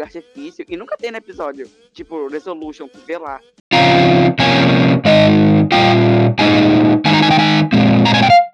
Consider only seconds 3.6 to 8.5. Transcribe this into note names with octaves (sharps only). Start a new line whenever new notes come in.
C#3 F3 C4 F4 A#5
C3 F3 A#3 C#4 G#5
G#2 D#3 G#3 D#4 D#5
A#2 G3 C4 F4 G5
A#2 G#3 D#4 G#5
D#3 G#3 D#4 G#5
A#5
G#5
G5
G#5
A#2 G#3 C4
A#5
G#5
G5
F5